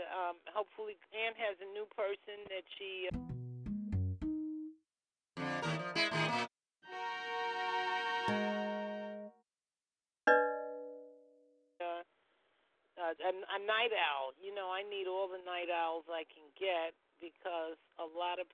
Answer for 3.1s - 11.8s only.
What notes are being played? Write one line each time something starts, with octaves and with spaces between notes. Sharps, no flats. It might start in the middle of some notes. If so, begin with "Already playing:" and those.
E3 B3
B2
G#3 A#3
F#2
D#4
F2 D3
D#2 A2 A#4
F3
G#3 E4
A2 D#3 G#4
A#2 A#3
F#4 A#4 A#5 G6
G#3
D4 B4 D5 D#5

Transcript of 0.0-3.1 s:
Um, hopefully, Ann has a new person that she.